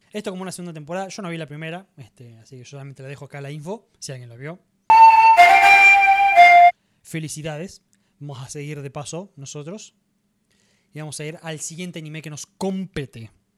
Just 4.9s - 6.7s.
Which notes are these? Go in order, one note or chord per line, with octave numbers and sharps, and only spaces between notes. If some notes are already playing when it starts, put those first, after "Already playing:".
Already playing: A5
F5
G5
G5
F5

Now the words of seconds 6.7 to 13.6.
Felicidades, vamos a seguir de paso nosotros. Y vamos a ir al siguiente anime que nos compete.